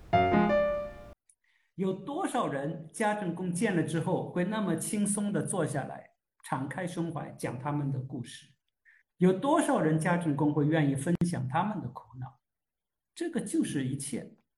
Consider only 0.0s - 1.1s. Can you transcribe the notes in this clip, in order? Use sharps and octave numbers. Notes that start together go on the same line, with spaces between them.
F#2 F5
F3 G#3
D5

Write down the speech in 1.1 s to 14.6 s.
有多少人家政工见了之后会那么轻松的坐下来，敞开胸怀讲他们的故事？有多少人家政工会愿意分享他们的苦恼？这个就是一切，